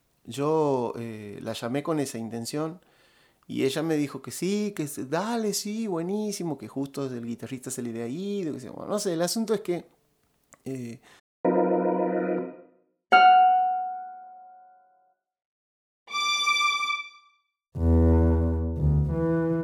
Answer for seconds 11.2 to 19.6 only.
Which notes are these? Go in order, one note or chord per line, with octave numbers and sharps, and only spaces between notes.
F#3 C4 D#4 F4 A#4 B4
F#5 F6
D6
E2
D2
E3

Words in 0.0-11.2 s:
yo eh, la llamé con esa intención y ella me dijo que sí, que dale, sí, buenísimo, que justo el guitarrista se le que bueno, no sé, el asunto es que eh,